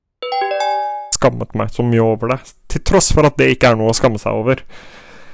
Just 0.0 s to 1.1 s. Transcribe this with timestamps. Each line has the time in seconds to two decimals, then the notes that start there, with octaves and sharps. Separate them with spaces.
0.22 B4
0.32 G5
0.41 G4
0.51 D5
0.60 G#5